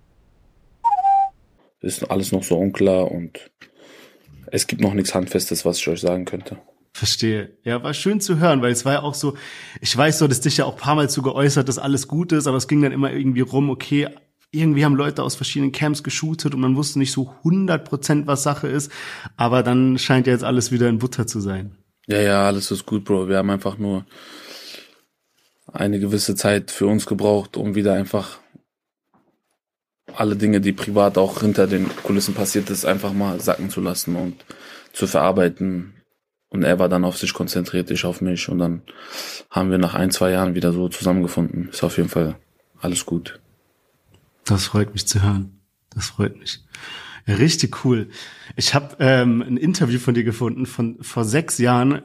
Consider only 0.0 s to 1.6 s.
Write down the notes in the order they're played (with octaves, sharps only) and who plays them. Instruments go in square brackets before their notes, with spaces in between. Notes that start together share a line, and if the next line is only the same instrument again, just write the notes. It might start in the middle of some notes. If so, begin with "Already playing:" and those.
[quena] A#5
G#5
F#5
G5